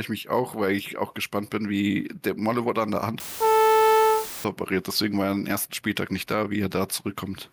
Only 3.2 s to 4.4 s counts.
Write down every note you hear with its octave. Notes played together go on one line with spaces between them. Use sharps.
A4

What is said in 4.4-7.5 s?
operiert, deswegen war er am ersten Spieltag nicht da, wie er da zurückkommt.